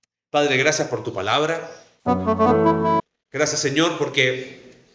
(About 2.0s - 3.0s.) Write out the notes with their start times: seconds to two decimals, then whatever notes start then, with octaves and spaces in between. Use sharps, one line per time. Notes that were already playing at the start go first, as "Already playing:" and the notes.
2.06 F#2 B3
2.26 A3
2.38 A3
2.45 E3 B3
2.49 A3
2.65 E4
2.83 E4